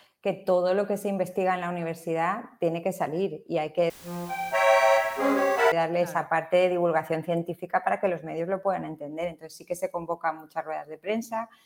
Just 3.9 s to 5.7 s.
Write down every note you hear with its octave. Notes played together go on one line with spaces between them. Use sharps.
F3
G5
C#5 E5 G5 A#5
G#3 C4 C#4 G#4
G4 C#5
A#4 E5 F#5 A5 B5